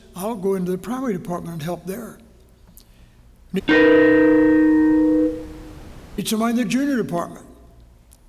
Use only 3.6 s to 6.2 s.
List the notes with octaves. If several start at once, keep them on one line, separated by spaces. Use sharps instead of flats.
D#4 A#4 B4